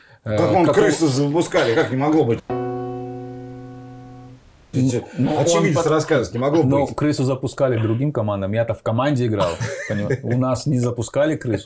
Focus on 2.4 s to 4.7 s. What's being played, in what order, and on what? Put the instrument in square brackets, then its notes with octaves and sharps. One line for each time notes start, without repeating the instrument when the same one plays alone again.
[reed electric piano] B2 C4 B4 [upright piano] F#4